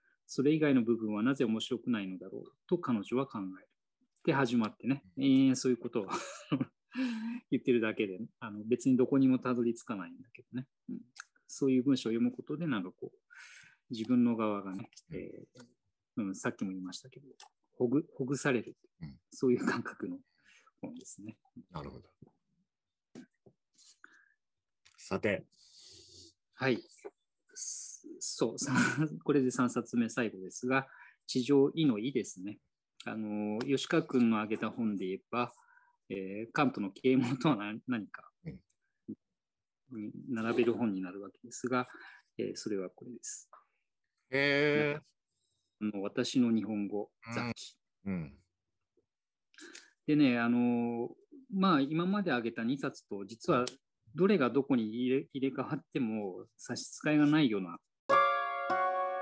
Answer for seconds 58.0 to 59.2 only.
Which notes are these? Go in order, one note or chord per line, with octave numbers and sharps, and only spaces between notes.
C#5 F5 D6
F#4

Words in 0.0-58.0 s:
それ以外の部分はなぜ面白くないのだろうと彼女は考える。で始まってね、延々そういうことを言ってるだけで、あの別にどこにもたどり着かないんだけどね、うん。そういう文章を読むことで、なんかこう、自分の側がね、えーうん、さっきも言いましたけど、ほぐほぐされる、うん、そういう感覚の本ですね。なるほど。さて、はい。そう、これで3冊目最後ですが、地上位の意ですね。あの吉川君の挙げた本で言えば、えー、カントの啓蒙とは何かに並べる本になるわけですが、えー、それはこれです。へえー。私の日本語、雑記。うん、でね、あの まあ、今まで挙げた2冊と実は どれがどこに入れ入れ替わっても差し支えがないような